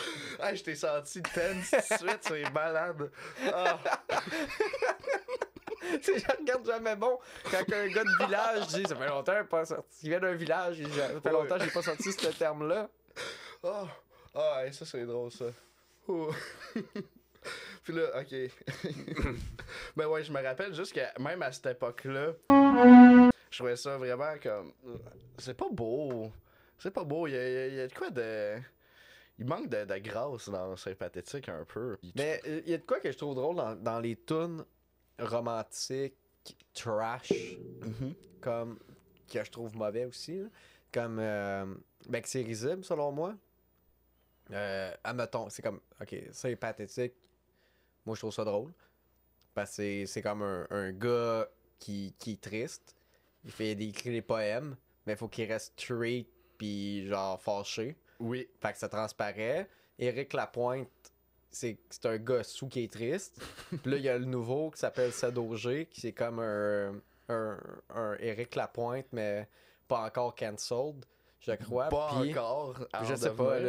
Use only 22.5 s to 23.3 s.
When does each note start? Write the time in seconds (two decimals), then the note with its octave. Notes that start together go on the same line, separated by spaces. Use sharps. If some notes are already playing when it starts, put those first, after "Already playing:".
Already playing: C#4
22.74 B3